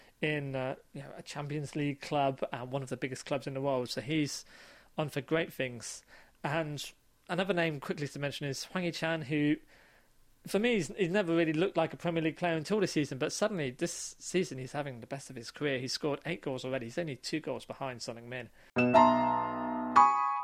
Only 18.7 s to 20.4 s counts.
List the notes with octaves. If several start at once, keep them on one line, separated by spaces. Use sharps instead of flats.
B2 E7
B1 E5 A5 A#5 C6
G#5 B5 C#6 D#6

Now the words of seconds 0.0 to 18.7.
in uh, you know, a Champions League club, and one of the biggest clubs in the world. So he's on for great things. And another name quickly to mention is Hwang Hee-chan, who for me, he's, he's, never really looked like a Premier League player until this season. But suddenly, this season, he's having the best of his career. He's scored eight goals already. He's only two goals behind Son Heung-min.